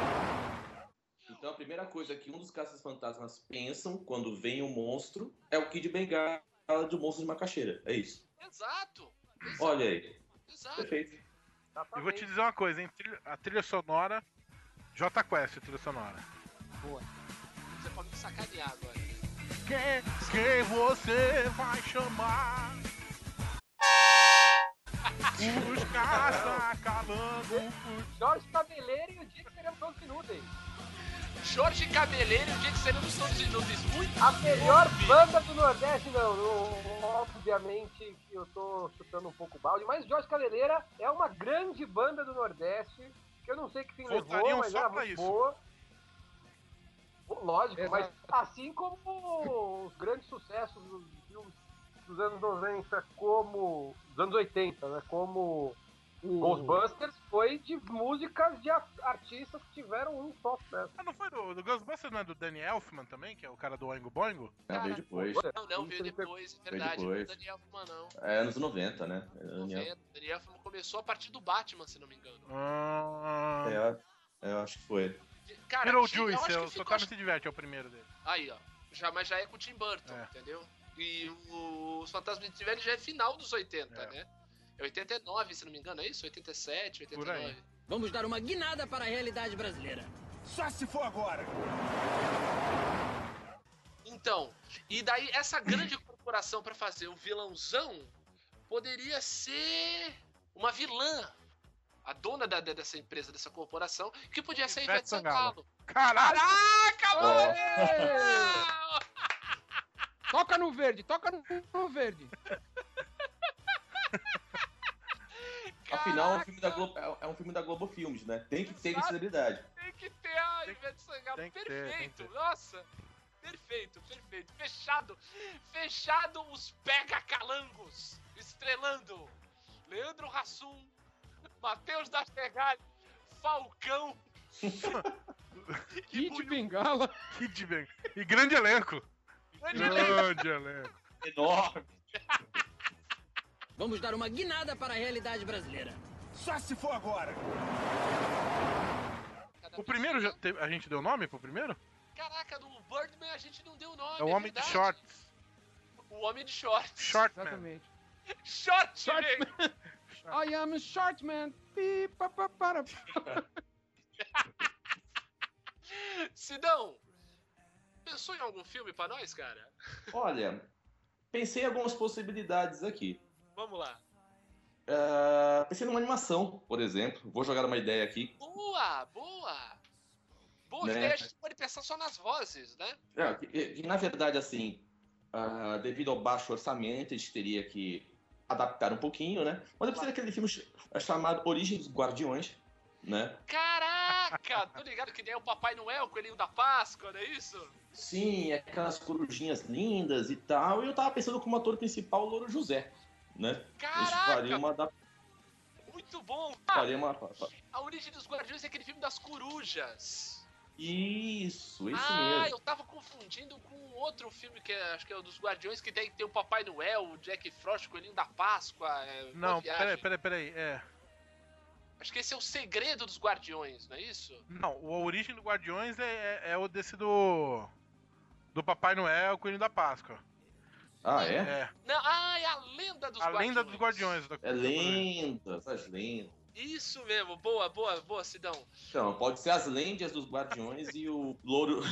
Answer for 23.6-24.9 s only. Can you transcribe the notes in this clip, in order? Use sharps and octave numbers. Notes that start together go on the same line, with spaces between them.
C#5 G5 A5 A#5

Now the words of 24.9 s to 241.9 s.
Os caras calando. Jorge Cabeleira e o dia que seremos todos inúteis. Jorge Cabeleiro e o dia que seremos todos inúteis. Muito A melhor bom, banda do Nordeste, não, não, Obviamente que eu tô chutando um pouco o balde, mas Jorge Cabeleira é uma grande banda do Nordeste, que eu não sei que fim levou, Voltariam mas só era muito isso. boa. Lógico, Exato. mas assim como os grandes sucessos dos filmes dos anos 90, como. dos anos 80, né? Como Ghostbusters, foi de músicas de artistas que tiveram um só sucesso. Ah, não foi do, do Ghostbusters, não é do Danny Elfman também, que é o cara do Oingo Boingo? Ah, veio depois. Não, não, veio depois, é Veio verdade. Não depois. o Daniel Elfman, não. É anos 90, né? É, Daniel. 90. Daniel Elfman começou a partir do Batman, se não me engano. Ah, É, eu- eu acho que foi. Cara, eu acho Beetlejuice, que é o ficou- se diverte, é o primeiro dele. Aí, ó. Já, mas já é com o Tim Burton, É. entendeu? E o- os Fantasmas de Velho já é final dos 80, É. né? É 89, se não me engano, é isso? 87, Por aí. 89. Vamos dar uma guinada para a realidade brasileira. Só se for agora. Então, e daí essa grande corporação pra fazer o vilãozão poderia ser uma vilã. A dona da- dessa empresa, dessa corporação, que podia ser Ivete Ivete Sangalo. Caralho! Caraca, mano! Toca no verde, toca no, no verde. Afinal, é um filme da Globo, é- um filme da Globo Filmes, né? Tem que ter celebridade. Tem que ter a Ivete Sangalo. tem que ter, perfeito. ter. Nossa. Perfeito, perfeito. Fechado. Fechado os pega calangos. Estrelando. Leandro Hassum. Matheus da Ferrari. Falcão. Kid Bengala. Kid Bang. E grande elenco. Grande elenco. Grande elenco. Enorme. Vamos dar uma guinada para a realidade brasileira. Só se for agora. O primeiro, já teve- a gente deu nome pro primeiro? Caraca, do Birdman a gente não deu nome. É o Homem de verdade. Shorts. O Homem de Shorts. Shortman. Exatamente. Short, Shortman. I am a short man. Pi, pa, pa, para. Sidão, pensou em algum filme pra nós, cara? Olha, pensei em algumas possibilidades aqui. Vamos lá. Ah, pensei numa animação, por exemplo. Vou jogar uma ideia aqui. Boa, boa. Boa, Né? daí a gente pode pensar só nas vozes, né? É, na verdade, assim, ah, devido ao baixo orçamento, a gente teria que adaptar um pouquinho, né? Mas eu pensei naquele filme ch- chamado Origem dos Guardiões, né? Caraca, tô ligado que nem é o Papai Noel, o Coelhinho da Páscoa, não é isso? Sim, aquelas corujinhas lindas e tal. E eu tava pensando como ator principal o Louro José, né? A gente faria Caraca, uma adap- muito bom. Ah, faria uma... a origem dos Guardiões é aquele filme das corujas. Isso, isso ah, mesmo. eu tava confundindo com outro filme que é, acho que é o dos Guardiões, que tem, tem o Papai Noel, o Jack Frost, o Coelhinho da Páscoa. É, Não, peraí, peraí, peraí. É. Acho que esse é o segredo dos Guardiões, não é isso? Não, o Origem do Guardiões é, é, é o desse do. Do Papai Noel, Coelho da Páscoa. Ah, é? É. Não, ah, é a lenda dos A Guardiões. lenda dos Guardiões. Da É lendas, as lendas. Isso mesmo, boa, boa, boa, Sidão. Então, pode ser as lendas dos Guardiões e o Louro,